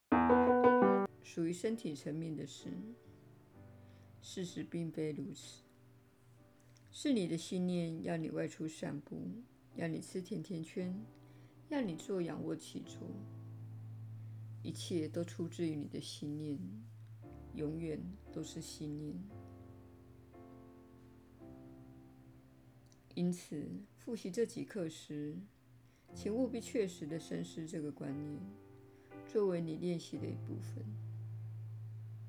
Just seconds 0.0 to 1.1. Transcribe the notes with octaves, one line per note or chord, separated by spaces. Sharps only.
E2
B3
B3
B3
G3